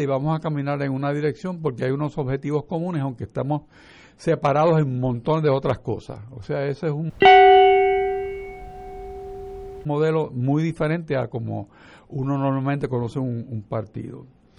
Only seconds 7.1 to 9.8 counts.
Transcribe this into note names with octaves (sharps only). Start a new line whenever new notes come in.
G4 F#5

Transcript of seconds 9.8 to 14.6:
modelo muy diferente a como uno normalmente conoce un, un partido.